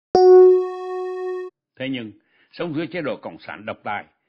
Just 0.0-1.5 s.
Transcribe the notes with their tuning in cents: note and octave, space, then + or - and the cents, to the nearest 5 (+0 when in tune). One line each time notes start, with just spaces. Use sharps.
F#4 -10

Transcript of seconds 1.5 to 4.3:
Thế nhưng, sống dưới chế độ Cộng sản độc tài